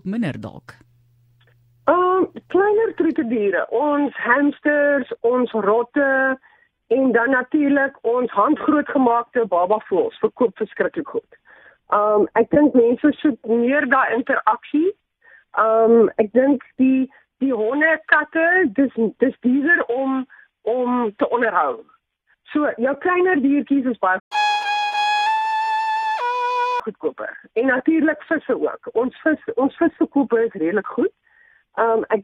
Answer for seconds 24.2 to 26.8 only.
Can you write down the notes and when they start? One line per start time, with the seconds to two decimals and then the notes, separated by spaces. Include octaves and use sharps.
24.33 G#5
24.64 G#5
24.95 G#5
25.26 A5
26.20 B4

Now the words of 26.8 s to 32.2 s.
goedkoper. En natuurlik visse ook. Ons vis ons visverkope is redelik goed. Um ek